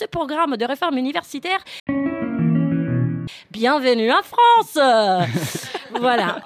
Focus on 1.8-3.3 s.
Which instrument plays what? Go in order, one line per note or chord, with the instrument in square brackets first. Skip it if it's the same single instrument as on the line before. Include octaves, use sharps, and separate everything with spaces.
[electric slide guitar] C#4
E4
A#3
E3
C#4
E3
B2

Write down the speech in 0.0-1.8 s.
programme de réforme universitaire